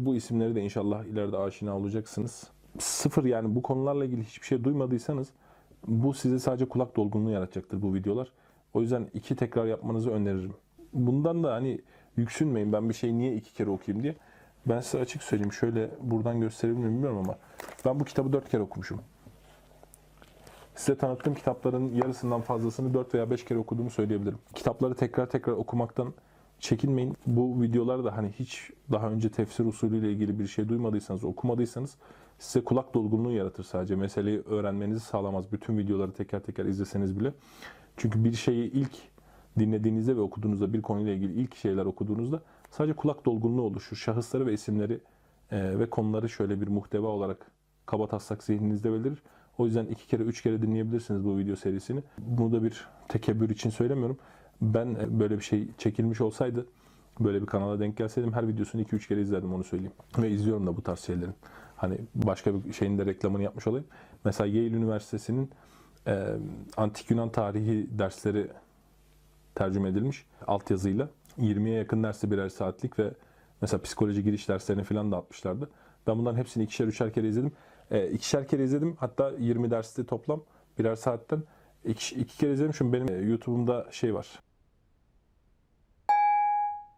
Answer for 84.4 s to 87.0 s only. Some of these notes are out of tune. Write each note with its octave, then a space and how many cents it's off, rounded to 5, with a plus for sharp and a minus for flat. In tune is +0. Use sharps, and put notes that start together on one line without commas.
G#5 -5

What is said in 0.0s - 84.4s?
Bu isimleri de inşallah ileride aşina olacaksınız. Sıfır yani bu konularla ilgili hiçbir şey duymadıysanız bu size sadece kulak dolgunluğu yaratacaktır bu videolar. O yüzden iki tekrar yapmanızı öneririm. Bundan da hani yüksünmeyin ben bir şeyi niye iki kere okuyayım diye. Ben size açık söyleyeyim. Şöyle buradan gösterebilir bilmiyorum ama ben bu kitabı dört kere okumuşum. Size tanıttığım kitapların yarısından fazlasını 4 veya 5 kere okuduğumu söyleyebilirim. Kitapları tekrar tekrar okumaktan çekinmeyin. Bu videolarda hani hiç daha önce tefsir usulüyle ilgili bir şey duymadıysanız, okumadıysanız size kulak dolgunluğu yaratır sadece. Meseleyi öğrenmenizi sağlamaz. Bütün videoları teker teker izleseniz bile. Çünkü bir şeyi ilk dinlediğinizde ve okuduğunuzda bir konuyla ilgili ilk şeyler okuduğunuzda sadece kulak dolgunluğu oluşur. Şahısları ve isimleri e, ve konuları şöyle bir muhteva olarak kaba taslak zihninizde belirir. O yüzden iki kere, üç kere dinleyebilirsiniz bu video serisini. Bunu da bir tekebbür için söylemiyorum. Ben e, böyle bir şey çekilmiş olsaydı, böyle bir kanala denk gelseydim her videosunu iki üç kere izlerdim onu söyleyeyim. Ve izliyorum da bu tarz şeylerin. Hani başka bir şeyin de reklamını yapmış olayım. Mesela Yale Üniversitesi'nin e, Antik Yunan tarihi dersleri tercüme edilmiş altyazıyla. 20'ye yakın dersi birer saatlik ve mesela psikoloji giriş derslerini falan da atmışlardı. Ben bunların hepsini ikişer üçer kere izledim. E, ikişer kere izledim. Hatta 20 derste toplam birer saatten iki, iki kere. Çünkü benim e, YouTube'umda şey var.